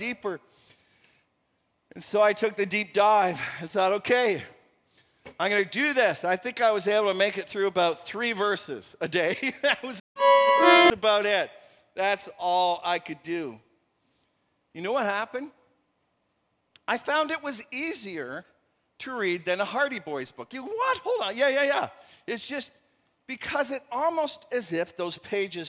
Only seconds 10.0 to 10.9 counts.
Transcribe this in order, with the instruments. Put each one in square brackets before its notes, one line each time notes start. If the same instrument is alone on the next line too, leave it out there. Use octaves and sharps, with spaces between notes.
[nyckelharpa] C#5 B5
E4 F4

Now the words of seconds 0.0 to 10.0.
deeper. And so I took the deep dive and thought, okay, I'm going to do this. I think I was able to make it through about three verses a day. that was